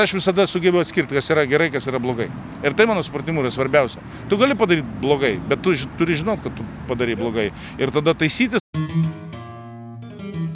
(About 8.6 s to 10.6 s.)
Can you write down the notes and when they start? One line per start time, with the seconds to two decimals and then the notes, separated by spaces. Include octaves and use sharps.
8.74 D#3
8.89 E3
9.03 G#2
9.33 A#2
10.02 A#3
10.10 G#3
10.19 G3
10.34 E3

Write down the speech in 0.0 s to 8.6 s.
aš visada sugebėjau atskirti, kas yra gerai, kas yra blogai. Ir tai mano supratimu yra svarbiausia. Tu gali padaryti blogai, bet tu turi žinot, kad tu padarai blogai. Ir tada taisyti